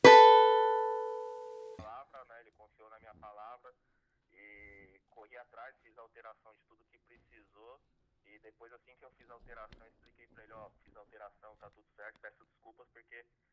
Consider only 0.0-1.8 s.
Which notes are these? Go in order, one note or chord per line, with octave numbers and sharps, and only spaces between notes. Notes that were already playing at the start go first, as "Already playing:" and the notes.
A4 B4